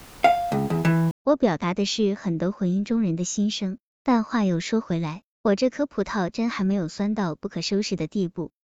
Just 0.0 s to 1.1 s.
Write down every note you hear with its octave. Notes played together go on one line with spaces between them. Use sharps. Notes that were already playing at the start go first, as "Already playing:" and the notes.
F5
C#2
E2
E3